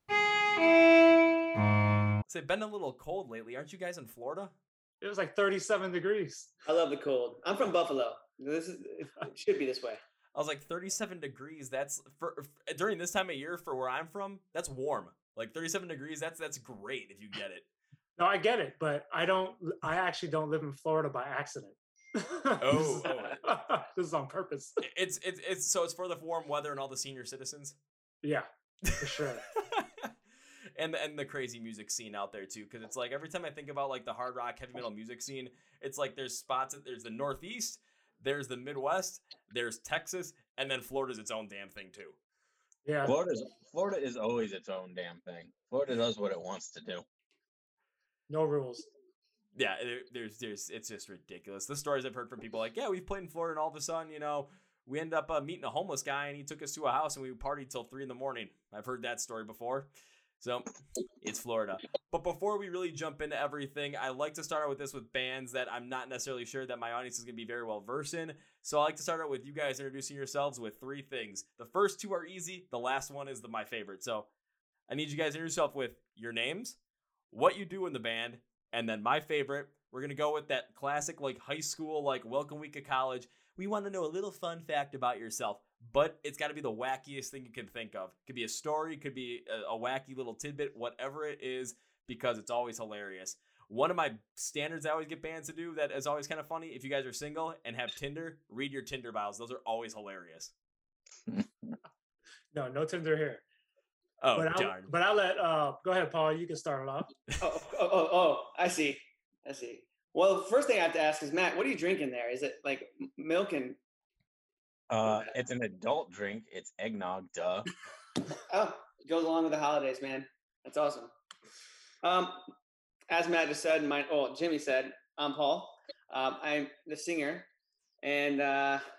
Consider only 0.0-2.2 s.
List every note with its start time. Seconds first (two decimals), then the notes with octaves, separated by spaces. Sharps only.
0.10 G#4
0.60 E4
1.56 G#2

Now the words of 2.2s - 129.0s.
Say, been a little cold lately. Aren't you guys in Florida? It was like 37 degrees. I love the cold. I'm from Buffalo. This is it should be this way. I was like 37 degrees. That's for, for, during this time of year for where I'm from. That's warm. Like 37 degrees. That's that's great if you get it. No, I get it, but I don't. I actually don't live in Florida by accident. Oh, this, is, oh. this is on purpose. It's it's it's so it's for the warm weather and all the senior citizens. Yeah, for sure. and and the crazy music scene out there too, because it's like every time I think about like the hard rock heavy metal music scene, it's like there's spots. There's the Northeast, there's the Midwest, there's Texas, and then Florida's its own damn thing too. Yeah. Florida's Florida is always its own damn thing. Florida does what it wants to do. No rules. Yeah, there, there's there's it's just ridiculous. The stories I've heard from people like, yeah, we've played in Florida, and all of a sudden, you know, we end up uh, meeting a homeless guy, and he took us to a house, and we partied till three in the morning. I've heard that story before. So it's Florida. But before we really jump into everything, I like to start out with this with bands that I'm not necessarily sure that my audience is going to be very well versed in. So I like to start out with you guys introducing yourselves with three things. The first two are easy. The last one is the my favorite. So I need you guys to introduce yourself with your names, what you do in the band, and then my favorite. We're gonna go with that classic like high school like welcome week of college. We want to know a little fun fact about yourself but it's got to be the wackiest thing you can think of. Could be a story, could be a, a, wacky little tidbit, whatever it is, because it's always hilarious. One of my standards I always get bands to do that is always kind of funny. If you guys are single and have Tinder, read your Tinder bios. Those are always hilarious. no, no Tinder here. Oh, but darn. I'll, but I'll let, uh, go ahead, Paul. You can start it off. oh, oh, oh, oh, I see. I see. Well, first thing I have to ask is, Matt, what are you drinking there? Is it like milk and uh, it's an adult drink. It's eggnog. Duh. oh, it goes along with the holidays, man. That's awesome. Um, as Matt just said, my oh Jimmy said, I'm Paul. Um, I'm the singer, and uh,